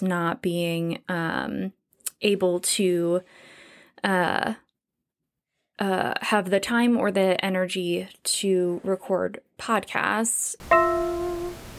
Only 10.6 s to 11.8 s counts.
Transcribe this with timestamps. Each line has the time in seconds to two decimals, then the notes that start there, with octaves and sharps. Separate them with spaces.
10.71 F4 E5 C6 E6